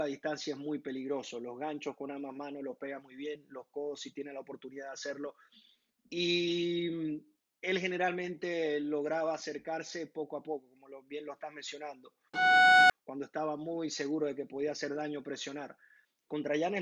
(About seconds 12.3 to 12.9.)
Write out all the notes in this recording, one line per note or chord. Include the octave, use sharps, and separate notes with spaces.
F#5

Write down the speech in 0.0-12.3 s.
la distancia es muy peligroso. Los ganchos con ambas manos los pega muy bien, los codos si tiene la oportunidad de hacerlo. Y él generalmente lograba acercarse poco a poco, como bien lo estás mencionando,